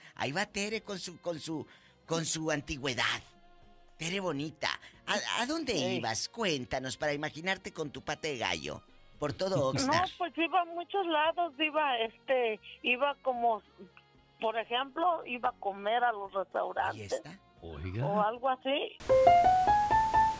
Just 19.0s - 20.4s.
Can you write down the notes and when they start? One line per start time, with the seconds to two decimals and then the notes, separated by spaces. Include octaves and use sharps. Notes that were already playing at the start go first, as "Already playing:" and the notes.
19.09 C5
19.27 F5
19.44 F#5
19.67 G#5
19.91 A5
20.14 A5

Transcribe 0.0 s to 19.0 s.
Ahí va Tere con su, con su, con su antigüedad. Tere bonita. ¿A, dónde ibas? Cuéntanos para imaginarte con tu pate de gallo. Por todo Oxnard. No, pues iba a muchos lados, iba, este, iba como por ejemplo, iba a comer a los restaurantes. está? Oiga. O algo así.